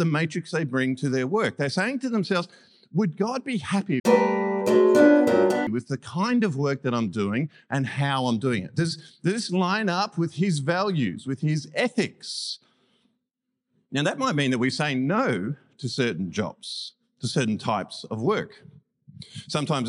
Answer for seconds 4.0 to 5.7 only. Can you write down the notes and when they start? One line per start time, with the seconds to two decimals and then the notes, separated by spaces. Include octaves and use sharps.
4.05 G3 A3 A#3 A#4 B4
4.66 F#3 G#3 A3
4.95 F3 B3 C#4 D4
5.27 G2 F#3 A3 C#4 F4 A#4
5.50 B3 D4